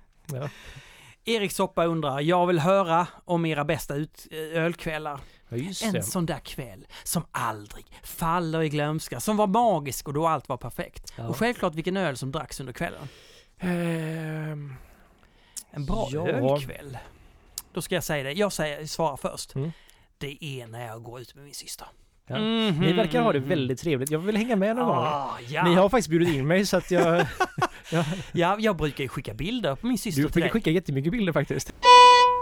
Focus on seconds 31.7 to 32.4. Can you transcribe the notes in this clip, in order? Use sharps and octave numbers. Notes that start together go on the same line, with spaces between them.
B4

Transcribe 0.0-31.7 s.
Ja, Erik Soppa undrar, jag vill höra om era bästa ut, eh, ölkvällar. ja En sån där kväll som aldrig faller i glömska, som var magisk och då allt var perfekt. Ja. Och självklart vilken öl som dracks under kvällen. Ehm, En bra Ja. ölkväll. Då ska jag säga det. Jag säger, svarar först. Mm. Det är när jag går ut med min syster. Ja. Mhm, Ni verkar ha det väldigt trevligt. Jag vill hänga med någon gång. Ah, ja. Ni har faktiskt bjudit in mig så att jag... ja, jag brukar ju skicka bilder på min syster Du brukar skicka jättemycket bilder faktiskt.